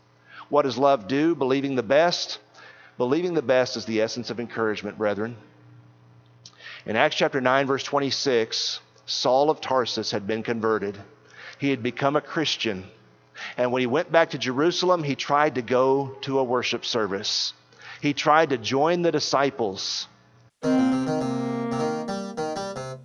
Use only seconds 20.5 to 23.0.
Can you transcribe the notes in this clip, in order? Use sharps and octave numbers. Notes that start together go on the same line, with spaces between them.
D#3 C4
A#2
C3
D#3
C3 A#3
C3
D#3
G3
D#3
G3
C3